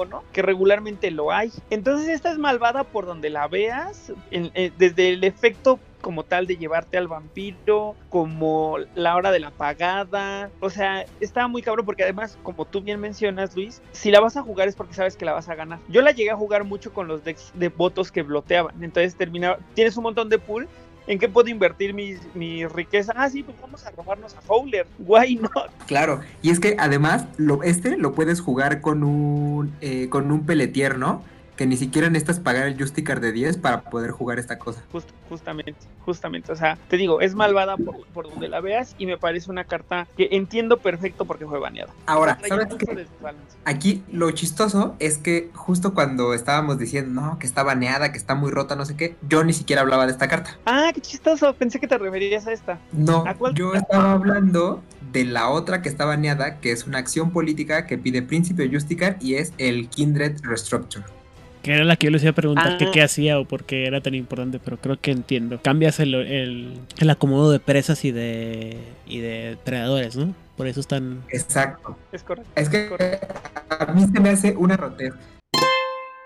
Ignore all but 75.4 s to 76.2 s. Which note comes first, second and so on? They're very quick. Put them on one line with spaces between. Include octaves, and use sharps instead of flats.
C6 A5 C5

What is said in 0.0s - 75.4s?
¿no? Que regularmente lo hay. Entonces esta es malvada por donde la veas, eh, desde el efecto como tal de llevarte al vampiro, como la hora de la pagada. O sea, está muy cabrón porque además, como tú bien mencionas, Luis, si la vas a jugar es porque sabes que la vas a ganar. Yo la llegué a jugar mucho con los decks de votos que bloteaban. Entonces terminaba, tienes un montón de pool ¿En qué puedo invertir mi, mi, riqueza? Ah, sí, pues vamos a robarnos a Fowler. Why not? Claro, y es que además lo, este lo puedes jugar con un, eh, con un peletier. Que ni siquiera necesitas pagar el Justicar de 10 para poder jugar esta cosa. justamente, justamente. O sea, te digo, es malvada por, donde la veas y me parece una carta que entiendo perfecto porque fue baneada. Ahora, ¿sabes qué? Aquí lo chistoso es que justo cuando estábamos diciendo, no, que está baneada, que está muy rota, no sé qué, yo ni siquiera hablaba de esta carta. Ah, qué chistoso. Pensé que te referías a esta. No, yo estaba hablando de la otra que está baneada, que es una acción política que pide Príncipe Justicar y es el Kindred Restructure. Que era la que yo les iba a preguntar qué hacía o por qué era tan importante, pero creo que entiendo. Cambias el, el, acomodo de presas y de, y de predadores, ¿no? Por eso están... Exacto. Es correcto. Es que a mí se me hace una rotez.